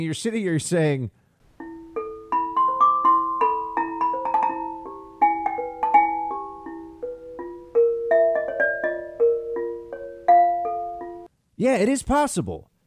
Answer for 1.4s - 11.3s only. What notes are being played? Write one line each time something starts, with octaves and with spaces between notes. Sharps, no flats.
E4
A4
E4 B5
C6
C5
D6
E4 C6
A4 B5
E4 A#5
B5
C5
A#5
A5
A#5
E4
G4
E4 G#5
G5
B4
A5
E4 G#5
G4
E4
B4
F4
A#4
F4 E5
D#5
C#5
D5
F4 D#5
A#4
F4
C#5
F4 F5
A4
F4